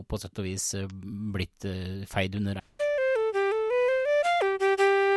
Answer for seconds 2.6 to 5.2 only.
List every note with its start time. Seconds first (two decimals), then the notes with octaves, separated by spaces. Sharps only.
2.79 D5
2.98 C5
3.16 A4
3.34 G4
3.52 A4
3.70 B4
3.88 C5
4.05 D5
4.24 F5
4.41 G4
4.60 G4
4.78 G4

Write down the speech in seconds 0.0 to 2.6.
på sett og vis eh, blitt eh, feid under